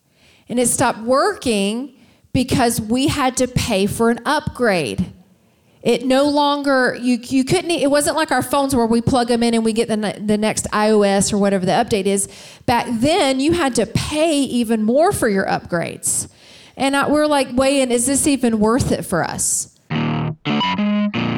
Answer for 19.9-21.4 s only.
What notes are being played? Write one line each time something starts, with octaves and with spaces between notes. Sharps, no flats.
D#2 A#2
D3 A3
F#2 B5
G#3
F2 A#2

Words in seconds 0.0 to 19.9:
and it stopped working because we had to pay for an upgrade. It no longer you you couldn't. It wasn't like our phones where we plug them in and we get the the next iOS or whatever the update is. Back then, you had to pay even more for your upgrades, and I, we're like weighing: is this even worth it for us?